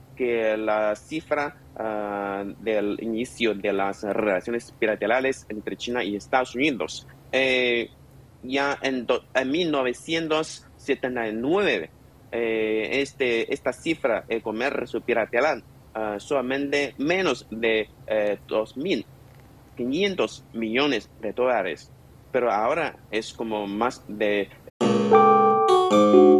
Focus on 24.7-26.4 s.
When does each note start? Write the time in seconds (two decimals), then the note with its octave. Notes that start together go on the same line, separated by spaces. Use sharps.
24.81 C#2 A#2
25.11 A4 G5 D6
25.69 F#4
25.91 G#2 D6
26.13 D4 F#4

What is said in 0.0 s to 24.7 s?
que la cifra ah, del inicio de las relaciones bilaterales entre China y Estados Unidos. Eh, ya en, 1979, este, esta cifra de comercio bilateral ah, solamente menos de 2.500 millones de dólares pero ahora es como más de